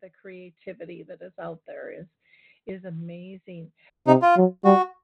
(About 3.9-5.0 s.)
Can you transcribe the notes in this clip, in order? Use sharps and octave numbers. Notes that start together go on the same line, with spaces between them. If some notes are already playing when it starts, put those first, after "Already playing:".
C3 D#4
F4
F#3
G3 F#4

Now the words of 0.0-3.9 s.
The creativity that is out there is, is amazing.